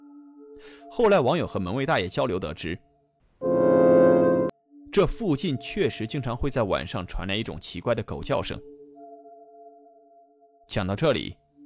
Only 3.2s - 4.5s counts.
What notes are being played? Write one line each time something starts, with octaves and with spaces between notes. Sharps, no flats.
G#1 F2 A2 C#3 C5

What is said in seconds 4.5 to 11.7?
这附近确实经常会在晚上传来一种奇怪的狗叫声。讲到这里，